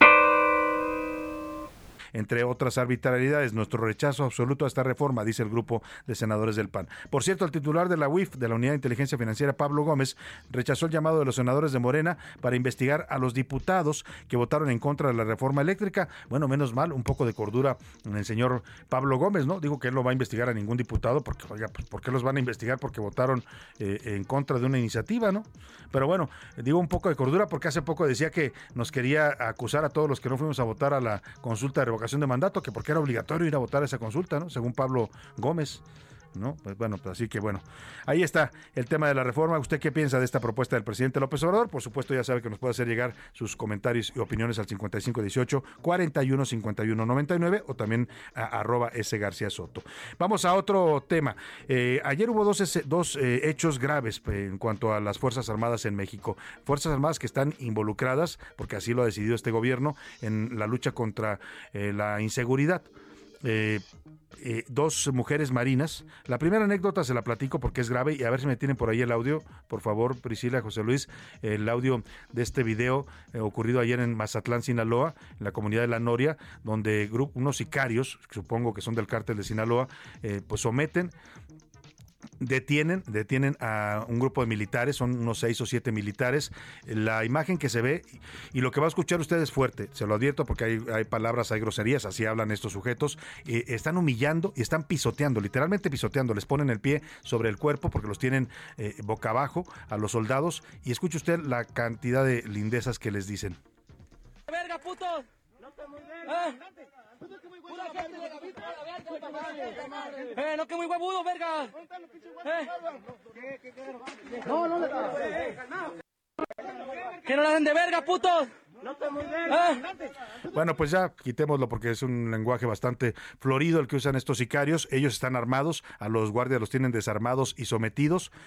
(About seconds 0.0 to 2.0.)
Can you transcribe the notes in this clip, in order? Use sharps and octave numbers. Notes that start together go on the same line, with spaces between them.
D#4 B4 C5 D5